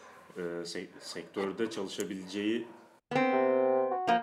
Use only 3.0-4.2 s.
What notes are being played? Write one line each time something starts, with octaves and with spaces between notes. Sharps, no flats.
B3 C4
C3
F#4
F3 A#3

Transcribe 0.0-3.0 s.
e, se- sektörde çalışabileceği